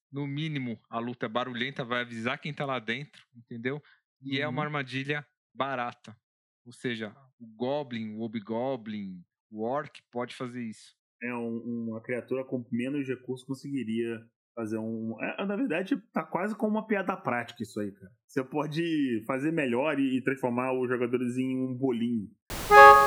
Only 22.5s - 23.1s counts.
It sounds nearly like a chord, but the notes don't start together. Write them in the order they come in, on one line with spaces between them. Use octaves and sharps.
G#4 G#5 C#5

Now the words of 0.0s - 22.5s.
No mínimo, a luta é barulhenta, vai avisar quem tá lá dentro, entendeu? E é Uhum. uma armadilha barata. Ou seja, o Goblin, o Hobgoblin, o Orc pode fazer isso. É um- uma criatura com menos recursos conseguiria fazer um. é, na verdade, tá quase como uma piada prática isso aí, cara. Você pode fazer melhor e, e transformar os jogadores em um bolinho.